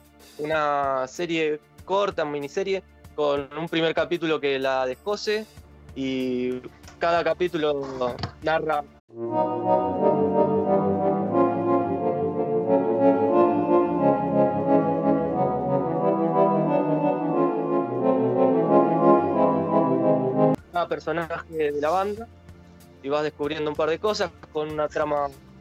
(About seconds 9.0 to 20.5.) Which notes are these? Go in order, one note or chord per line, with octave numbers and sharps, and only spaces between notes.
A#2
F#3 B3 D#4
A#2
F#3 B3 D#4
F#2
D3 G3 A#3 D#4
F#2
D3 G3 A#3 D#4
G2
E3 G3 B3
G2
E3 G3 B3
A2
F3 A#3 C#4 F4
A2
F3 A#3 C#4 F4
G2
D3 F3 A#3
G2
D3 F3 A#3
A#2
F#3 A3 C#4
A#2
F#3 A3 C#4
G#2
F3 A#3 D4 F4
G#2
F3 A#3 D4 F4
E2
C#3 F3 G#3 C#4
E2
C#3 F3 G#3 C#4
G#2
E3 G#3 C#4
G#2
E3 G#3 C#4
E2
C#3 F#3 B3
E2
C#3 F#3 B3
E3
G3 B3 E4
E3
G3 B3 E4
D#3
F#3 B3 D4
D#3
F#3 B3 D4
E3
A3 C#4 F4
E3
A3 C#4 F4
B2
F#3 A3 C4
B2
F#3 A3 C4
E3
G#3 C#4 F4
E3
G#3 C#4 F4
G2
E3 G#3 C4 E4
G2
E3 G#3 C4 E4
C3
D#3 G#3 C4
C3
D#3 G#3 C4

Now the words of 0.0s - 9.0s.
Una serie corta, miniserie, con un primer capítulo que la descose. Y cada capítulo narra